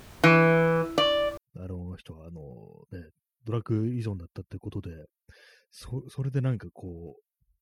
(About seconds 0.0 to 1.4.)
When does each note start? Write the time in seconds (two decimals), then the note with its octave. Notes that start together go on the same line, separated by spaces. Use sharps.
0.24 E3
0.98 D5